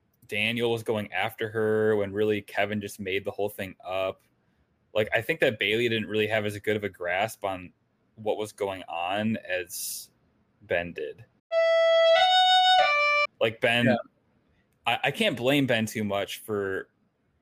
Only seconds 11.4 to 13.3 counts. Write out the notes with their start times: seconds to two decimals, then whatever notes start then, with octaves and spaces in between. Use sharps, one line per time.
11.52 E5
12.16 F#5
12.79 D5